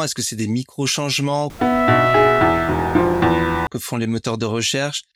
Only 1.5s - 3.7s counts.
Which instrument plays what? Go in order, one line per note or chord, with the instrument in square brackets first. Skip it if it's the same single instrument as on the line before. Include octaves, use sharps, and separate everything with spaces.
[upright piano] B3 [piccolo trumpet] E5
[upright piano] B2
G#4
E2
E1
F3
[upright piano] E2 [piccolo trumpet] B4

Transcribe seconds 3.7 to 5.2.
Que font les moteurs de recherche?